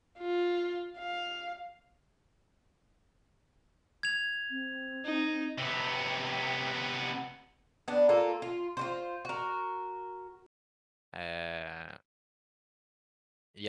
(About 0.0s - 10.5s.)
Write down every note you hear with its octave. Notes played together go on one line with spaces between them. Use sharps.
F4
F5
G#6 F7
C4
D#4
C3 B3
B3 D4
A#3 F4 A4
F4
F4 F#4 C5
F#4 A#4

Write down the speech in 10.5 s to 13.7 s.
É, E